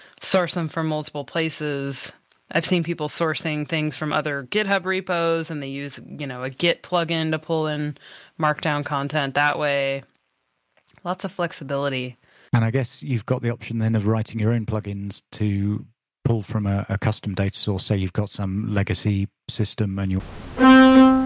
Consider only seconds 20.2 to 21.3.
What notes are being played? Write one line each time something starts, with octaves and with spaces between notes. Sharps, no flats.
C4